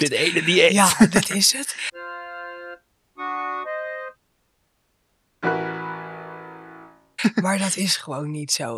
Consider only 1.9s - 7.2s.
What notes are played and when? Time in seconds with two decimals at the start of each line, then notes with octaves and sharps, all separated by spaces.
1.94 F4 C5 F6
3.18 D4 F#4 C#6 D#6
3.65 C5 D#5
5.43 A1 E3 F#4 A#4 B5 F#6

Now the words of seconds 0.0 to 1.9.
dit ene dieet? Ja, dit is het.